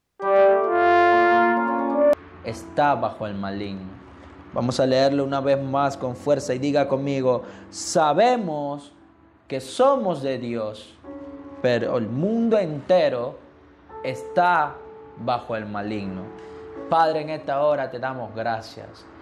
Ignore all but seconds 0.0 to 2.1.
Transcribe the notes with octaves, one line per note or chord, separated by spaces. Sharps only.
G3 G4
A3
F4
A#3
C#4
C#4
C#4
D4